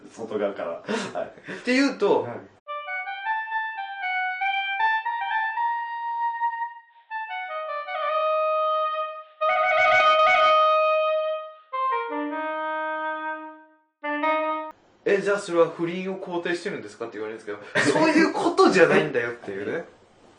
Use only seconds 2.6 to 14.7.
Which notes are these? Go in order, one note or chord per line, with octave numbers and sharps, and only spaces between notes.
D5
F#5
G5
A5
A5
G5
F#5
G5
A5
A#5
G5
A5
A#5
A5
F#5
D#5
D5
F#5
D#5
D5
D#5
D#5
F#5
D#5
F#5
D#5
F#5
D#5
F#5
D#5
D#5
F#5
D#5
C5
A#4
D4
D#4
D4
D#4
D#4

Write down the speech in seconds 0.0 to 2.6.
外側から。はい。って言うと、